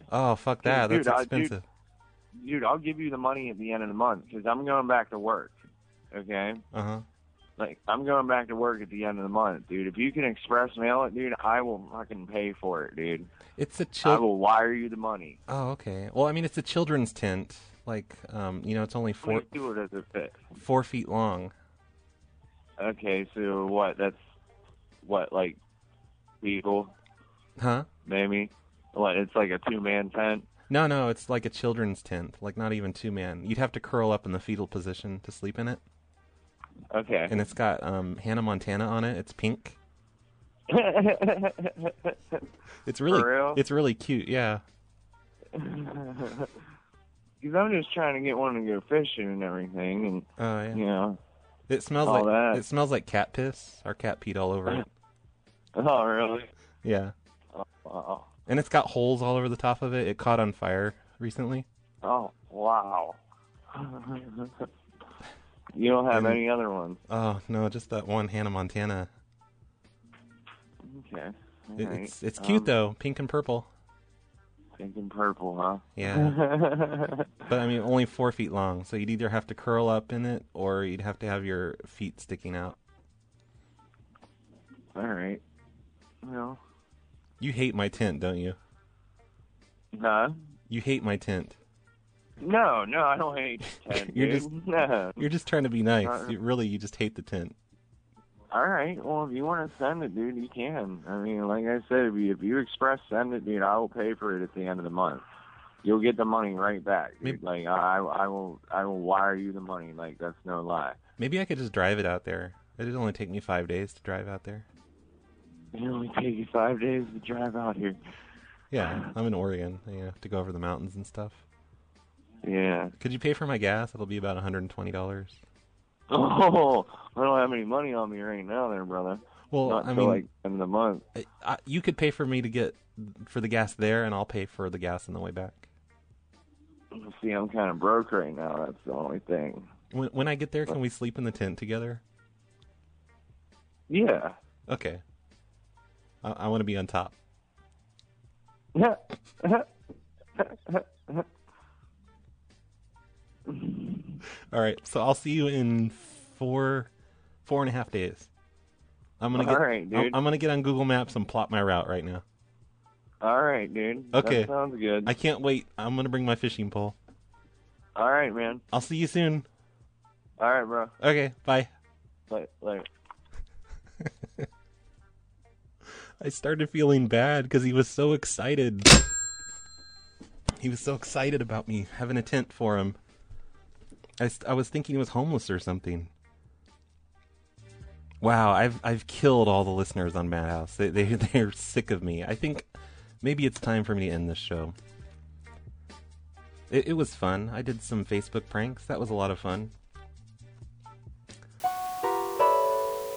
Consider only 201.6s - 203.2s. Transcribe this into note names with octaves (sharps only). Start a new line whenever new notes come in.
F#5 C#6
F4 G4 B4 A#5 C#6
A4 B4 C#5 D5 E5 B5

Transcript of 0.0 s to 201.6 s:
Oh, fuck that. Dude, That's I- dude, expensive. Dude, I'll give you the money at the end of the month because I'm going back to work. Okay? Uh huh. Like, I'm going back to work at the end of the month, dude. If you can express mail it, dude, I will fucking pay for it, dude. It's a I chill. will wire you the money. Oh, okay. Well, I mean, it's a children's tent. Like, um, you know, it's only four people does it fit? four feet long. Okay, so what? That's what, like people? Huh? Maybe. What? It's like a two-man tent. No, no, it's like a children's tent, like not even two man. You'd have to curl up in the fetal position to sleep in it. Okay. And it's got um, Hannah Montana on it. It's pink. It's really, real? it's really cute. Yeah. Because I'm just trying to get one to go fishing and everything, and Oh yeah. you know. It smells all like that. it smells like cat piss. Our cat peed all over it. Oh, really? Yeah. Oh, wow. And it's got holes all over the top of it. It caught on fire recently. Oh, wow. you don't have And- any other ones? Oh no, just that one Hannah Montana. Okay. It- Alright. it's it's cute Um, though, pink and purple. Pink and purple, huh? Yeah. but I mean, only four feet long, so you'd either have to curl up in it or you'd have to have your feet sticking out. All right. Well, You hate my tent, don't you? huh? You hate my tent. No, no, I don't hate the tent, You're dude. just no. you're just trying to be nice. You, really, you just hate the tent. All right. Well, if you want to send it, dude, you can. I mean, like I said, if you, if you express send it, dude, I will pay for it at the end of the month. You'll get the money right back. Dude. Like I, I will, I will wire you the money. Like that's no lie. Maybe I could just drive it out there. It'd only take me five days to drive out there. It only take you five days to drive out here. Yeah, I'm in Oregon. You have to go over the mountains and stuff. Yeah. Could you pay for my gas? It'll be about $120. Oh, I don't have any money on me right now, there, brother. Well, Not I mean- like end of the month. I, I, you could pay for me to get for the gas there, and I'll pay for the gas on the way back. See, I'm kind of broke right now. That's the only thing. When when I get there, can we sleep in the tent together? Yeah. Okay. I, I want to be on top. All right, so I'll see you in four, four and a half days. I'm gonna get. All right, dude. I'm, I'm gonna get on Google Maps and plot my route right now. All right, dude. Okay. That sounds good. I can't wait. I'm gonna bring my fishing pole. All right, man. I'll see you soon. All right, bro. Okay, bye. Like, like. I started feeling bad because he was so excited. He was so excited about me having a tent for him. I, I was thinking he was homeless or something. Wow, I've I've killed all the listeners on Madhouse. They they they're sick of me. I think maybe it's time for me to end this show. It, it was fun. I did some Facebook pranks. That was a lot of fun.